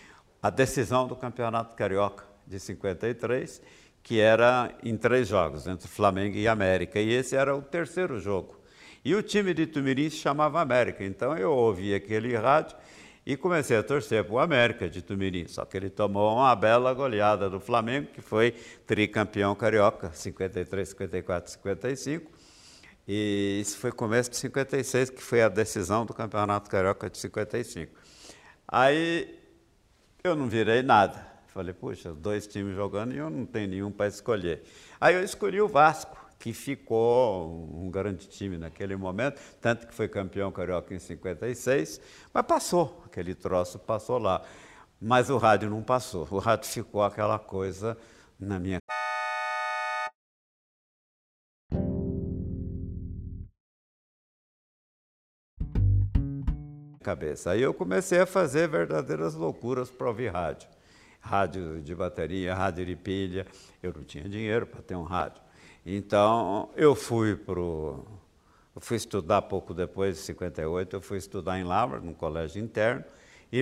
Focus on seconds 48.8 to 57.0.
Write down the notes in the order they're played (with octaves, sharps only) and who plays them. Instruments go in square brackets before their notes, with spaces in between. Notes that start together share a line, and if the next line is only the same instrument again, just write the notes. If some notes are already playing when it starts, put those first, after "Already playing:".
[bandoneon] D#5 F#5 A5 D#6
[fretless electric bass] D1 F2 C3 G3
[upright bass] D3
G1
C#3
D3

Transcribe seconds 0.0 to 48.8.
a decisão do Campeonato Carioca de 53 que era em três jogos, entre Flamengo e América. E esse era o terceiro jogo. E o time de Tumirim se chamava América. Então eu ouvi aquele rádio e comecei a torcer para o América de Tumirim. Só que ele tomou uma bela goleada do Flamengo, que foi tricampeão carioca, 53, 54, 55. E isso foi começo de 56, que foi a decisão do Campeonato Carioca de 55. Aí eu não virei nada. Falei, puxa, dois times jogando e eu não tenho nenhum para escolher. Aí eu escolhi o Vasco, que ficou um grande time naquele momento, tanto que foi campeão carioca em 56, mas passou, aquele troço passou lá. Mas o rádio não passou, o rádio ficou aquela coisa na minha